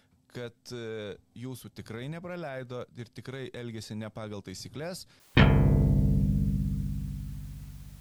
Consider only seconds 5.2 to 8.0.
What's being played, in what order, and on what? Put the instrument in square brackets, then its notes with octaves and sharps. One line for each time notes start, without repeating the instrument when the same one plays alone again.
[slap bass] G1 C2 A2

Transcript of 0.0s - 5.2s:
kad e, jūsų tikrai nepraleido ir tikrai elgėsi ne pagal taisyklės,